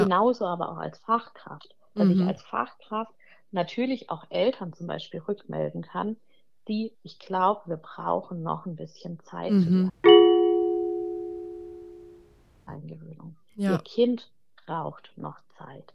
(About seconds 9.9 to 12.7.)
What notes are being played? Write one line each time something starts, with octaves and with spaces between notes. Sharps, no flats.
F4 G#4 F#5 F#7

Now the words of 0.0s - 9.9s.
Genauso aber auch als Fachkraft. Dass mhm. ich als Fachkraft natürlich auch Eltern zum Beispiel rückmelden kann, die, ich glaube, wir brauchen noch ein bisschen Zeit für die mhm.